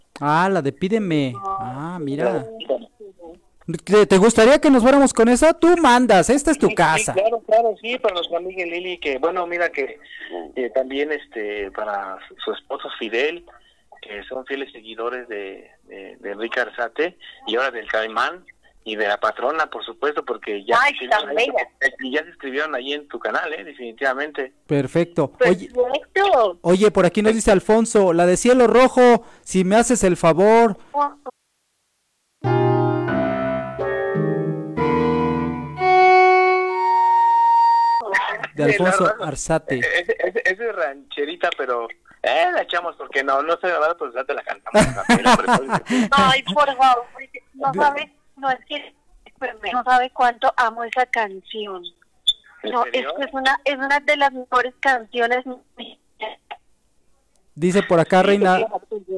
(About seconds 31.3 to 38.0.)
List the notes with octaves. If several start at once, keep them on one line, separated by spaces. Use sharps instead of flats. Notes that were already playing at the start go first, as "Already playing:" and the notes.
B2 D#4 F4 G4 G#5
C2 E5 F#6
G4 A4 C#5 D#5
D#3 E3 G#3
E2 D3 A#3 B5
F#4
A#5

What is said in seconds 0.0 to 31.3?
Ah, la de Pídeme. Ah, mira. ¿Te, gustaría que nos fuéramos con esa? Tú mandas, esta es tu Sí, casa. Sí, claro, claro, sí, para nuestra amiga Lili, que bueno, mira que eh, también este para su- su esposo Fidel, que son fieles seguidores de, de, de Enrique Arzate y ahora del Caimán y de la patrona, por supuesto, porque ya, Ay, se bella. y ya se inscribieron ahí en tu canal, eh, definitivamente. Perfecto. Pues, Oye, Perfecto. oye, por aquí nos dice Alfonso, la de Cielo Rojo, si me haces el favor,